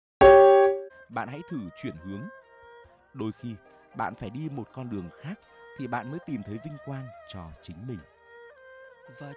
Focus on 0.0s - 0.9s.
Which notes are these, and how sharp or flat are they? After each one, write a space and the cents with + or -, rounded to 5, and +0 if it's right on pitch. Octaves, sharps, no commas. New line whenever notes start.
G4 +0 C#5 +0